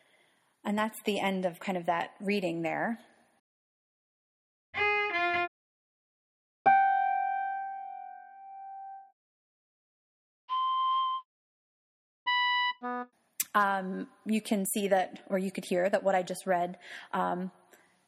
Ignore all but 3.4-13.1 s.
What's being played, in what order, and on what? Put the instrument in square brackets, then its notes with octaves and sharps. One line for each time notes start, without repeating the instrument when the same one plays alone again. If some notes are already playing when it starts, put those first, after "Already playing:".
[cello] G#4
F4
[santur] F#5 G5
[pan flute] C6
[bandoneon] B5
B3